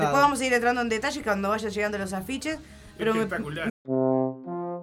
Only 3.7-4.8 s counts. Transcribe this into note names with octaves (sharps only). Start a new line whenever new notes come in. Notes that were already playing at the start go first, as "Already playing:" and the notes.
C3
F3